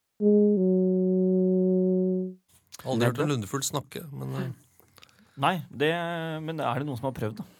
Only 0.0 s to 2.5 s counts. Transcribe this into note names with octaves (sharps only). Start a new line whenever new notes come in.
G#3
F#3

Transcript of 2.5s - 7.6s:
Aldri hørt en lundefull snakke, men eh, Nei, det, men er det noen som har prøvd, da?